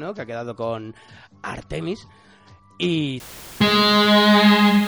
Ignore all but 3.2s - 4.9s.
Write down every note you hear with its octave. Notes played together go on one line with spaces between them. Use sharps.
G#3